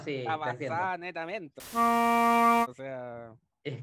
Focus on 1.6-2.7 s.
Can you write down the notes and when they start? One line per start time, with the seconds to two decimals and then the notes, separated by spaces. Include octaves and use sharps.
1.75 A#3